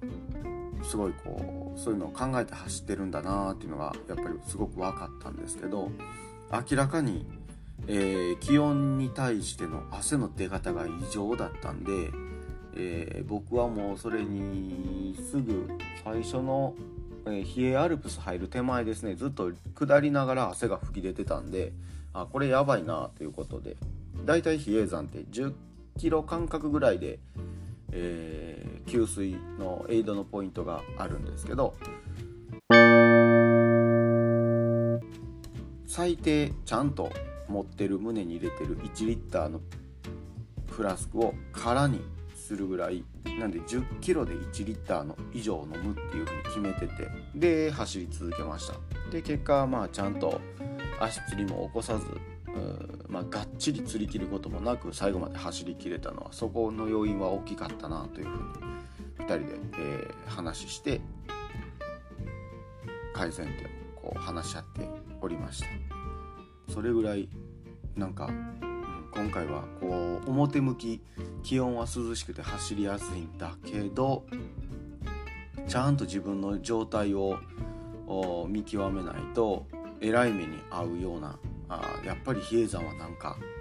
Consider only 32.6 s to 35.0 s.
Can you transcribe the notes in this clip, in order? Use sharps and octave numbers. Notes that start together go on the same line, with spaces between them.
A#2 D5 G6 A6 C#7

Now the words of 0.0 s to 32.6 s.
すごいこうそういうのを考えて走ってるんだなっていうのがやっぱりすごく分かったんですけど明らかに、えー、気温に対しての汗の出方が異常だったんで、えー、僕はもうそれにすぐ最初の、えー、冷えアルプス入る手前ですねずっと下りながら汗が噴き出てたんであこれやばいなということで だいたい比叡山って10 キロ間隔ぐらいで、えー、給水のエイドのポイントがあるんですけど